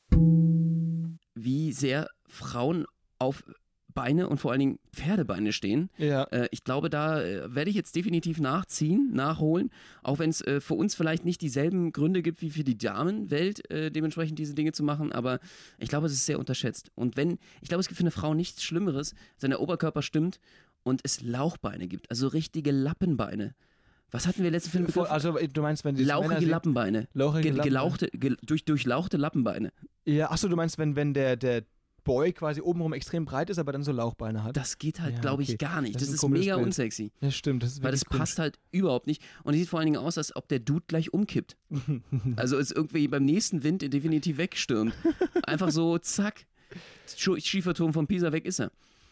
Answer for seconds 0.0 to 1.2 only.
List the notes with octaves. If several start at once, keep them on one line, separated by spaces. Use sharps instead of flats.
E3 D#4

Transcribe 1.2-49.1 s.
wie sehr Frauen auf Beine und vor allen Dingen Pferdebeine stehen. Ja. Äh, ich glaube, da äh, werde ich jetzt definitiv nachziehen, nachholen, auch wenn es äh, für uns vielleicht nicht dieselben Gründe gibt wie für die Damenwelt, äh, dementsprechend diese Dinge zu machen, aber ich glaube, es ist sehr unterschätzt. Und wenn, ich glaube, es gibt für eine Frau nichts Schlimmeres, als wenn der Oberkörper stimmt und es Lauchbeine gibt, also richtige Lappenbeine. Was hatten wir letzten Film? Also du meinst, wenn die Lauchige sehen- Lappenbeine. Lauchige Ge gelauchte, ge durch, durchlauchte Lappenbeine. Ja, achso, du meinst, wenn, wenn der, der Boy quasi obenrum extrem breit ist, aber dann so Lauchbeine hat. Das geht halt, Ja, glaube ich, okay. gar nicht. Das Das, ist ist mega Bild. unsexy. ja, stimmt. Das ist Weil das wirklich passt halt überhaupt nicht. Und es sieht vor allen Dingen aus, als ob der Dude gleich umkippt. also ist irgendwie beim nächsten Wind definitiv wegstürmt. Einfach so, zack. Schieferturm von Pisa, weg ist er.